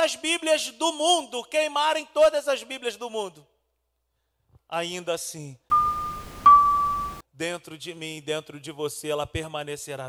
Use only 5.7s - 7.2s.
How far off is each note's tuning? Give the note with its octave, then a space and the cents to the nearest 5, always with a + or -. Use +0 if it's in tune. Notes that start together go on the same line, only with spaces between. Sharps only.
D6 +45
D6 -25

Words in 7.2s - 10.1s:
dentro de mim, dentro de você, ela permanecerá